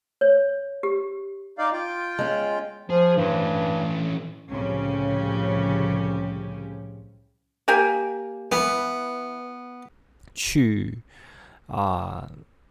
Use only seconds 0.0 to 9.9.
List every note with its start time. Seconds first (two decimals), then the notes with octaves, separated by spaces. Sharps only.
0.21 C#5
0.83 G4
1.58 D#4 D5 F5
1.73 F4 G5
2.19 G#3 C#4
2.90 F3 G#4
3.17 G2 E3 C#4
4.51 C2 A2 C#3 F3 C#4 G4
7.68 A#3 G4 G#5
8.52 E3 B3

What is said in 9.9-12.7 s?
去啊